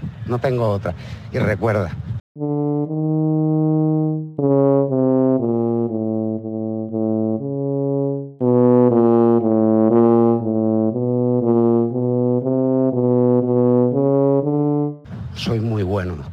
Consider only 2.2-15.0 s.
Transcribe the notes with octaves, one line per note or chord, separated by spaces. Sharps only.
D3
D#3
C#3
C3
A#2
A2
A2
A2
C#3
B2
A#2
A2
A#2
A2
B2
A#2
B2
C3
B2
B2
C#3
D3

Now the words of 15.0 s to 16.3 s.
soy muy bueno